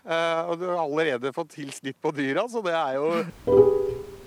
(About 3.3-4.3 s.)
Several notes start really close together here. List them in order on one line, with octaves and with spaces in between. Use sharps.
B4 G4 G#4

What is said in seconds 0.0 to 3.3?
Eh, og Du har allerede fått hilst litt på dyra, så det er jo